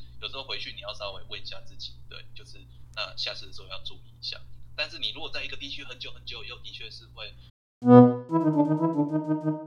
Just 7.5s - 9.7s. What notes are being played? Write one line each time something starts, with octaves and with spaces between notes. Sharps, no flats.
B2 B3
E3 E4
D#3 D#4
D3 D4
D#3 D#4
E3 E4
D3 D4
D#3 D#4
D#3 D#4
D#3 D#4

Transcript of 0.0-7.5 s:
有时候回去你要稍微问一下自己，对，就是那下次的时候要注意一下。但是你如果在一个地区很久很久，又的确是会